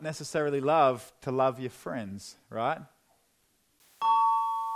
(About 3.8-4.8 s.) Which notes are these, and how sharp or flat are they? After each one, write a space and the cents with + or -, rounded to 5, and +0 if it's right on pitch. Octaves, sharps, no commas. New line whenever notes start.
A5 +40 C#6 +25